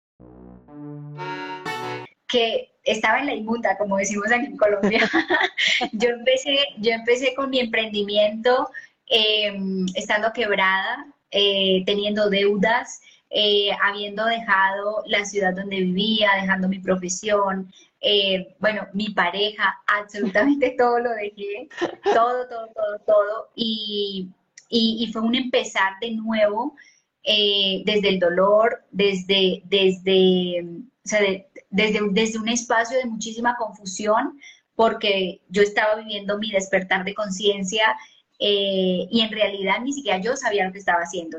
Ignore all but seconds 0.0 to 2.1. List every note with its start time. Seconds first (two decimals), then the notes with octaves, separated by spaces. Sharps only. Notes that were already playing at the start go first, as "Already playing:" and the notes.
0.20 B1
0.68 D3
1.18 F#3 A#4
1.66 B2 F#4 A4
1.81 D3 F#3 B3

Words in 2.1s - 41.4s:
que estaba en la inmunda, como decimos aquí en Colombia. yo, empecé, yo empecé con mi emprendimiento em, estando quebrada, eh, teniendo deudas, eh, habiendo dejado la ciudad donde vivía, dejando mi profesión, eh, bueno, mi pareja, absolutamente todo lo dejé, todo, todo, todo, todo, y, y, fue un empezar de nuevo desde el dolor, desde, desde, o sea, desde, desde un espacio de muchísima confusión, porque yo estaba viviendo mi despertar de conciencia eh, y en realidad ni siquiera yo sabía lo que estaba haciendo.